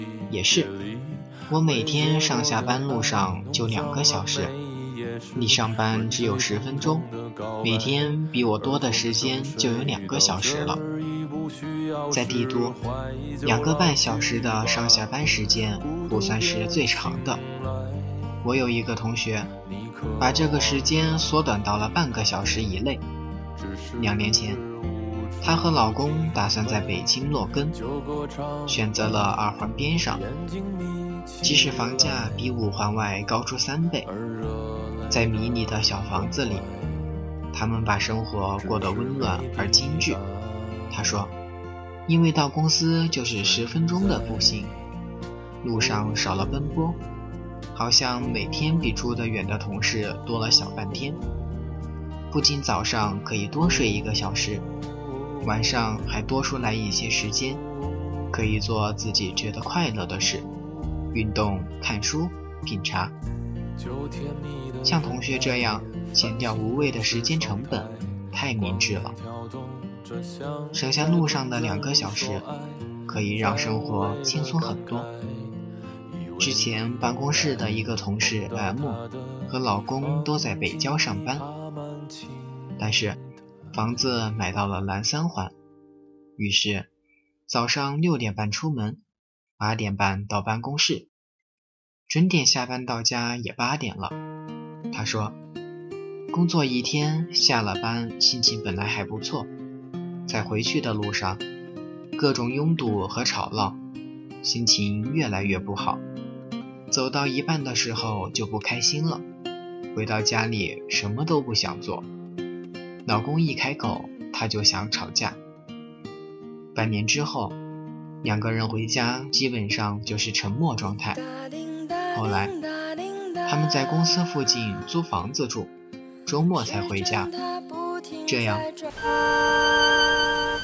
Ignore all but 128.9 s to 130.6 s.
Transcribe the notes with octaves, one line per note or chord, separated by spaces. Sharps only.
D4 A#4 A#5 G6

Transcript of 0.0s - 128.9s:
也是，我每天上下班路上就两个小时。你上班只有十分钟，每天比我多的时间就有两个小时了。在帝都，两个半小时的上下班时间不算是最长的。我有一个同学，把这个时间缩短到了半个小时以内。两年前，她和老公打算在北京落根，选择了二环边上，即使房价比五环外高出三倍。在迷你的小房子里，他们把生活过得温暖而精致。他说：“因为到公司就是十分钟的步行，路上少了奔波，好像每天比住得远的同事多了小半天。不仅早上可以多睡一个小时，晚上还多出来一些时间，可以做自己觉得快乐的事，运动、看书、品茶。”像同学这样减掉无谓的时间成本，太明智了。省下路上的两个小时，可以让生活轻松很多。之前办公室的一个同事 M 和老公都在北郊上班，但是房子买到了南三环，于是早上六点半出门，八点半到办公室。准点下班到家也八点了，他说，工作一天下了班，心情本来还不错，在回去的路上，各种拥堵和吵闹，心情越来越不好。走到一半的时候就不开心了，回到家里什么都不想做，老公一开口她就想吵架。半年之后，两个人回家基本上就是沉默状态。后来，他们在公司附近租房子住，周末才回家。这样